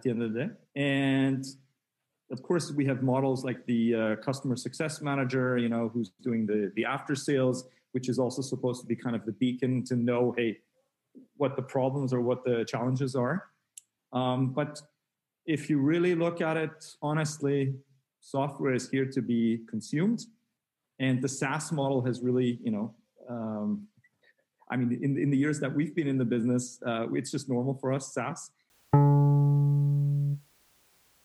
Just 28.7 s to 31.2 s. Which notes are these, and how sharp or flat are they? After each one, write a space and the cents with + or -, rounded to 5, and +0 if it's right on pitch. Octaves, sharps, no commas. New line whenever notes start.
D3 -45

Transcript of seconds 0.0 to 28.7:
the end of the day. And of course, we have models like the uh, customer success manager, you know, who's doing the the after sales, which is also supposed to be kind of the beacon to know, hey, what the problems or what the challenges are. Um, but if you really look at it honestly, software is here to be consumed, and the SaaS model has really, you know. Um, I mean, in, in the years that we've been in the business, uh, it's just normal for us, SaaS.